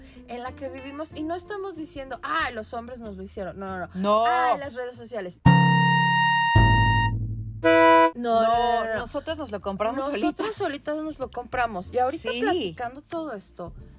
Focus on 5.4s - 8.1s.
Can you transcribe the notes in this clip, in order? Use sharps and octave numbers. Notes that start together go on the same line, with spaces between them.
C#3 F3 A#5
G1 A2
E4 B4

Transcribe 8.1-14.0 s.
No, no, no, no, no. nosotros nos lo compramos Nosotras solitas. solitas nos lo compramos. Y ahorita Sí. platicando todo esto,